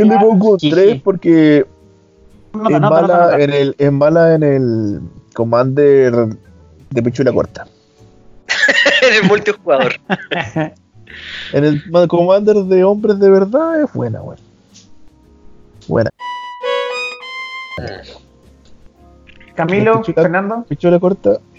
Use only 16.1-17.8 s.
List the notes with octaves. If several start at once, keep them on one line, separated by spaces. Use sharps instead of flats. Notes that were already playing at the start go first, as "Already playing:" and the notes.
B5
B4 C#5
D#6
C6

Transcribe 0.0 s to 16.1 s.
le pongo 3 porque en, bala, en, el, en bala en el Commander de pichula corta. en el multijugador. en el Commander de hombres de verdad es buena, weón. Buena.